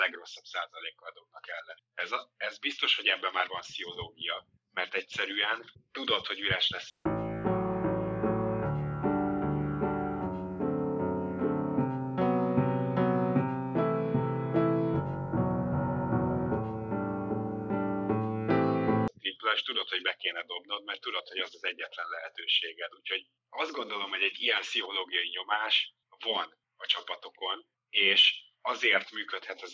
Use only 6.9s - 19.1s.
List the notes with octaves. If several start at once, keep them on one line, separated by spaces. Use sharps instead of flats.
A1
A2 F#3
A1
A2 F#3
D2
D3 G3 D4 F#4
D2
D3 G3 D4 F#4
F#2
D3 A3 C4
F#2
D3 A3 C4
C3
F#3 B3
C3
F#3 B3
C3
E3 A3 E4
C3
E3 A3 E4
F#1
E2 B2 F#3
F#1
E2 B2 F#3
A2
G3 D4
A2
G3 D4
A2
E3 A3 C4 G4
A2